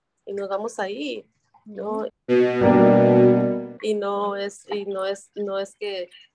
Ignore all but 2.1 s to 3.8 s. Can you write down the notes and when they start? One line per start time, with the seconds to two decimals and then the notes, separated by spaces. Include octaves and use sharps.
2.28 B2
2.61 G3 A#3 D4